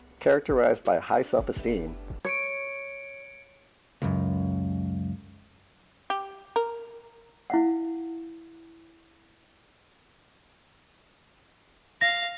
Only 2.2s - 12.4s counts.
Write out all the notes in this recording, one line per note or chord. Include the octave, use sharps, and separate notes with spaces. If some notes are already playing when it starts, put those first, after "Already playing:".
C#5 G#6 C#7 D7
C#2 F#2
G4
A#4
E4 F5 F#5
F5 A#6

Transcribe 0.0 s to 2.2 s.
characterized by high self esteem,